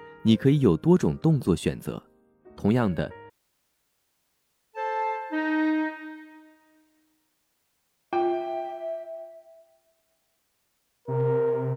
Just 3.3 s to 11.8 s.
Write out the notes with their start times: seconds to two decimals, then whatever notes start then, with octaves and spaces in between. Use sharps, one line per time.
4.75 A4 C5 A5
5.32 D#4
8.13 F4 E5 G5
11.08 C3 A#4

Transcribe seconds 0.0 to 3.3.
你可以有多种动作选择。同样的，